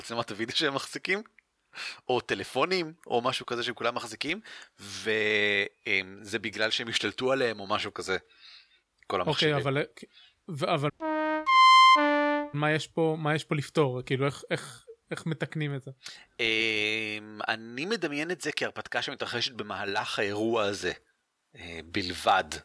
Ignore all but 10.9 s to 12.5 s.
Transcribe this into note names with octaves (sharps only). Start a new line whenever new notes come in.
D#4
C6
D4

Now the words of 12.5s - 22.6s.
מה יש פה מה יש פה לפתור כאילו איך איך איך מתקנים את זה. אמ, אני מדמיין את זה כהרפתקה שמתרחשת במהלך האירוע הזה אה, בלבד